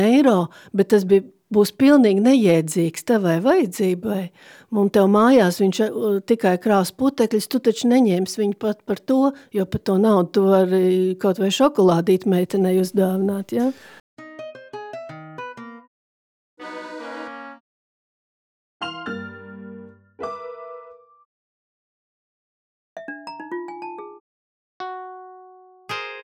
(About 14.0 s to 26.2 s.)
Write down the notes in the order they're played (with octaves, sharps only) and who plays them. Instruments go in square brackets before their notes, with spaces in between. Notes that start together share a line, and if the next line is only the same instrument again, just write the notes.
[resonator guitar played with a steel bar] D#4
D#5
C5
G#4
E5
D#3
B4
A#3
[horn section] G2 F#3 B3 [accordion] D#4 B4
[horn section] A#3 [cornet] C#4
[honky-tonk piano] E3 F5 C6 F6 F7
G2 A#3 F6 A6
A#4 B4 E5 D6
[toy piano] E5
D4
A#5
D#4
F4
G#5
A5
G#4
[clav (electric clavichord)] F#4
[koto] G#4 A#4 C5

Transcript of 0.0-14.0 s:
eiro, bet tas bija būs pilnīgi neiedzīgs tavai vajadzībai, un tev mājās viņš tikai krās putekļus, tu taču neņēmis viņu pat par to, jo par to naudu tu vari kaut vai šokolādīt meitenei uzdāvināt, ja?